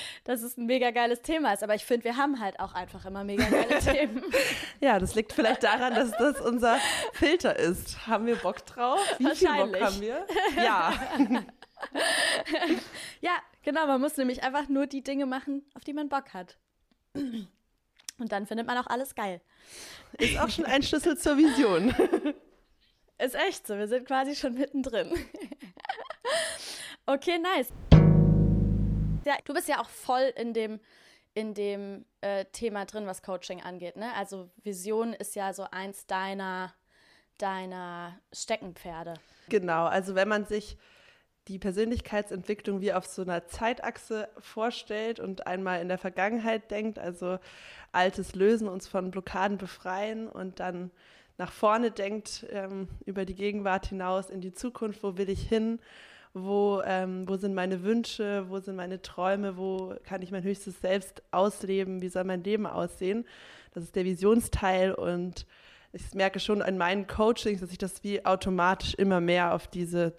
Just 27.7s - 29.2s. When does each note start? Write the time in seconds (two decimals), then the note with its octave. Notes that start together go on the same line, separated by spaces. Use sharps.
27.92 G#1 D#3 E3 F#3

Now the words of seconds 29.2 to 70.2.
Ja, du bist ja auch voll in dem, in dem äh, Thema drin, was Coaching angeht. Ne? Also Vision ist ja so eins deiner, deiner Steckenpferde. Genau, also wenn man sich die Persönlichkeitsentwicklung wie auf so einer Zeitachse vorstellt und einmal in der Vergangenheit denkt, also altes Lösen, uns von Blockaden befreien und dann nach vorne denkt, ähm, über die Gegenwart hinaus in die Zukunft, wo will ich hin, wo, ähm, wo sind meine Wünsche, wo sind meine Träume, wo kann ich mein höchstes Selbst ausleben, wie soll mein Leben aussehen. Das ist der Visionsteil und ich merke schon in meinen Coachings, dass sich das wie automatisch immer mehr auf diese